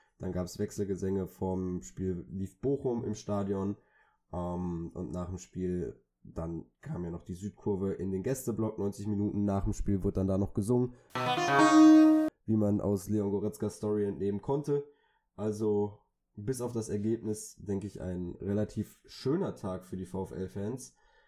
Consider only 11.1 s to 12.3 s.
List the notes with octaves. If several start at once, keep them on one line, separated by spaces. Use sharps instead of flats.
B2
B3
F4
C#3
D#4